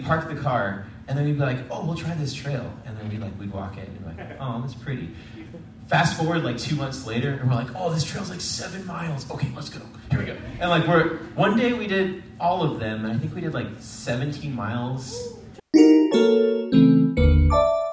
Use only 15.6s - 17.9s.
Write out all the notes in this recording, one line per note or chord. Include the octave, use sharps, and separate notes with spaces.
D#4 E4 F#4 G4 A#4
A#3 F#4 A4 A#4 C#5 A5
C#3 E3 A3 C4
G1 D#2 D3 A#3 B4 C#7
D5 E5 A5 D6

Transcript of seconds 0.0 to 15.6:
park the car and then we'd be like, oh, we'll try this trail. And then we'd like we'd walk it and be like, oh, that's pretty. Fast forward like two months later, and we're like, oh, this trail's like seven miles. Okay, let's go. Here we go. And like we're one day we did all of them, and I think we did like 17 miles